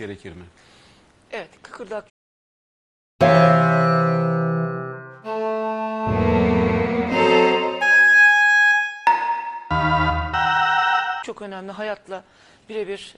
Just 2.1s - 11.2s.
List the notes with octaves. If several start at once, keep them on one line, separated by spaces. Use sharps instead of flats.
C3 E3 C#5 F5
A3 A5
E2 G#2 B2 F#3 A#3 B3
F#3 C4 A4 C5 D#5 A#5
G#5
A#5
D#2 F5 B5
F#5 G5 A#5 E6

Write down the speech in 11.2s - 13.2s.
çok önemli. Hayatla birebir